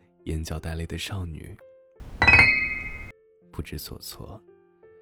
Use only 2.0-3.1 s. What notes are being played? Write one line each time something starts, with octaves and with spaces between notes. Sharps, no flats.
B6
D#7
C#7
C7